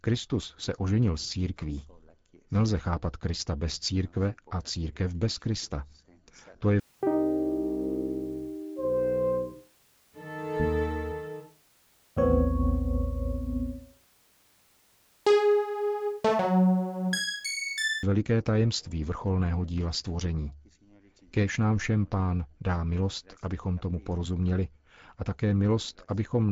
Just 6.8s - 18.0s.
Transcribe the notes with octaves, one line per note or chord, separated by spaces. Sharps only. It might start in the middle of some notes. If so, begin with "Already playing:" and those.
C2 D#4 G4
B1 C5
D#3 A4
D#2
A1 D#2 A2 B3 C4 C#5
G#4
A3
F#3
G#6
C#7
A6